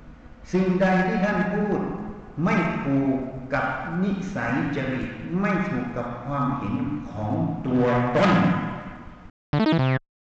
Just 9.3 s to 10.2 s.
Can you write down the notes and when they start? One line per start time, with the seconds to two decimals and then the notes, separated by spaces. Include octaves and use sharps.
9.53 D3
9.60 A3
9.66 D#4
9.72 E3
9.79 C3